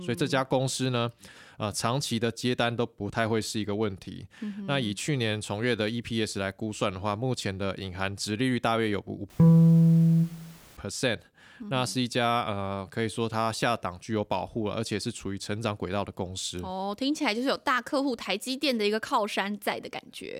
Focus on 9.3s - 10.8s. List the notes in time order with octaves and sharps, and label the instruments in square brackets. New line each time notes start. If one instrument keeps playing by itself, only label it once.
[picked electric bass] E3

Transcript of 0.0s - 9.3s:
所以这家公司呢，呃，长期的接单都不太会是一个问题。那以去年从月的 EPS 来估算的话，目前的隐含值利率大约有五。